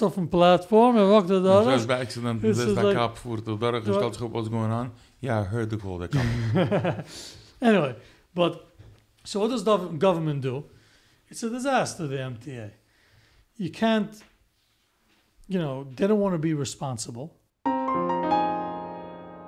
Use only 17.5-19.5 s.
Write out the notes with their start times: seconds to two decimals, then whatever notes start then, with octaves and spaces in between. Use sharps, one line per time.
17.65 C4 A#5
17.88 C6
17.94 F3
18.09 A#5
18.23 D#4
18.31 G#5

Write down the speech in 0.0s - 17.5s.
auf dem platform er wacht er da da das ist bei accident das ist der kap wo du da gestellt hast, was going on? Yeah i heard the call that come anyway but so what does the government do? It's a disaster, the MTA. You can't, you know, they don't want to be responsible.